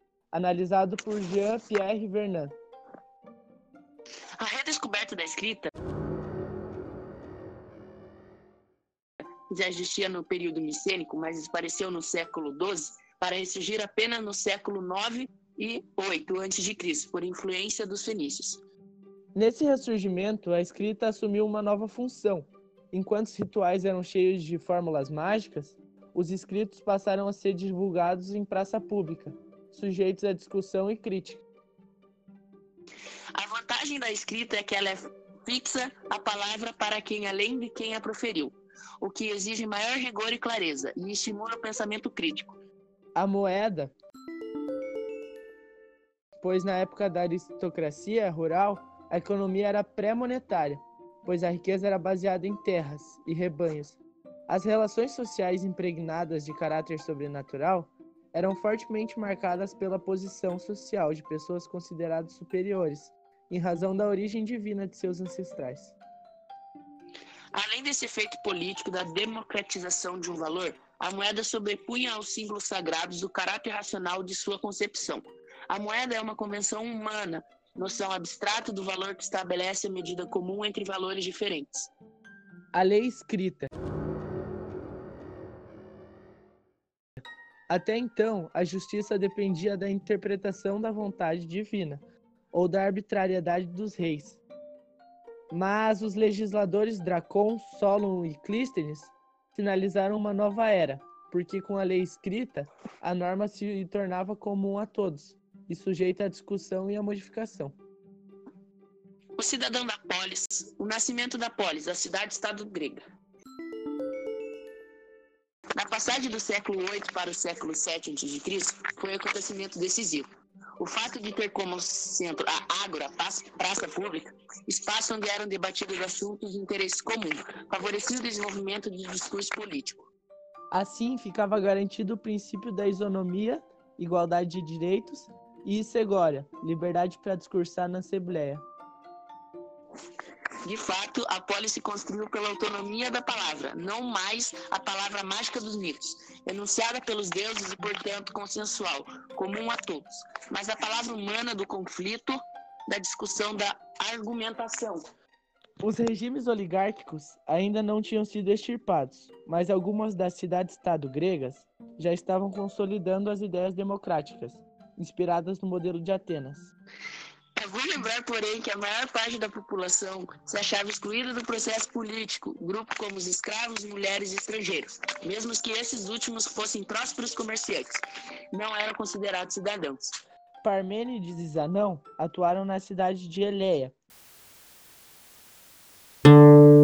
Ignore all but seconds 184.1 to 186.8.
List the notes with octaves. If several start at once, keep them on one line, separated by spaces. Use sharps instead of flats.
D3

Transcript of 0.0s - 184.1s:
analisado por Jean-Pierre Vernant. A redescoberta da escrita já existia no período micênico, mas desapareceu no século XII, para ressurgir apenas no século IX e VIII a.C., por influência dos fenícios. Nesse ressurgimento, a escrita assumiu uma nova função. Enquanto os rituais eram cheios de fórmulas mágicas, os escritos passaram a ser divulgados em praça pública, sujeitos à discussão e crítica. A vantagem da escrita é que ela é fixa a palavra para quem além de quem a proferiu, o que exige maior rigor e clareza e estimula o pensamento crítico. A moeda, pois na época da aristocracia rural, a economia era pré-monetária, pois a riqueza era baseada em terras e rebanhos. As relações sociais impregnadas de caráter sobrenatural eram fortemente marcadas pela posição social de pessoas consideradas superiores, em razão da origem divina de seus ancestrais. Além desse efeito político da democratização de um valor, a moeda sobrepunha aos símbolos sagrados o caráter racional de sua concepção. A moeda é uma convenção humana, noção abstrata do valor que estabelece a medida comum entre valores diferentes. A lei escrita Até então, a justiça dependia da interpretação da vontade divina ou da arbitrariedade dos reis. Mas os legisladores Dracon, Solon e Clístenes sinalizaram uma nova era, porque com a lei escrita, a norma se tornava comum a todos e sujeita à discussão e à modificação. O cidadão da polis, o nascimento da polis, a cidade-estado grega. Passagem do século VIII para o século VII a.C., foi um acontecimento decisivo. O fato de ter como centro a ágora, praça pública, espaço onde eram debatidos assuntos de interesse comum, favorecia o desenvolvimento de discurso político. Assim, ficava garantido o princípio da isonomia, igualdade de direitos e segória, liberdade para discursar na Assembleia. De fato, a polis se construiu pela autonomia da palavra, não mais a palavra mágica dos mitos, enunciada pelos deuses e, portanto, consensual, comum a todos, mas a palavra humana do conflito, da discussão, da argumentação. Os regimes oligárquicos ainda não tinham sido extirpados, mas algumas das cidades-estado gregas já estavam consolidando as ideias democráticas, inspiradas no modelo de Atenas. É bom lembrar, porém, que a maior parte da população se achava excluída do processo político, grupo como os escravos, mulheres e estrangeiros, mesmo que esses últimos fossem prósperos comerciantes, não eram considerados cidadãos. Parmênides e Zanão atuaram na cidade de Eleia,